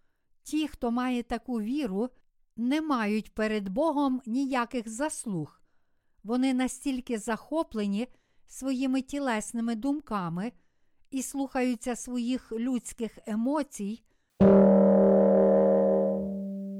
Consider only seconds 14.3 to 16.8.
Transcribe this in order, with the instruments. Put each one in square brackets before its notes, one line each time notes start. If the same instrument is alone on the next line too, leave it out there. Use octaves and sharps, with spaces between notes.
[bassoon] D#2 [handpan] G3